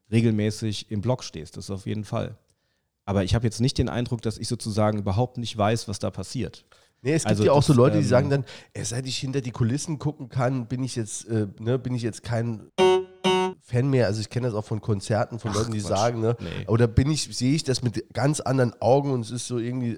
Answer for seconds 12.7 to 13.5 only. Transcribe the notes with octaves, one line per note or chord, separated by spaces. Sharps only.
F#3
F#3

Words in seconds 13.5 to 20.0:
Fan mehr. Also ich kenne das auch von Konzerten, von Ach, Leuten, die Quatsch. sagen, ne, nee. oder bin ich, sehe ich das mit ganz anderen Augen und es ist so irgendwie,